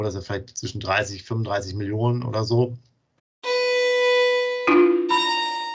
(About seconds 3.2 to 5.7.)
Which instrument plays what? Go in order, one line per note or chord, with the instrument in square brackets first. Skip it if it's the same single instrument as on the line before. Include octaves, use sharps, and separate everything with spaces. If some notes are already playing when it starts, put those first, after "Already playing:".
[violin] B4
[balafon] D4 E4 F4
[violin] A#5 [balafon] B5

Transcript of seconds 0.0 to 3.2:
dass er vielleicht zwischen 30, 35 Millionen oder so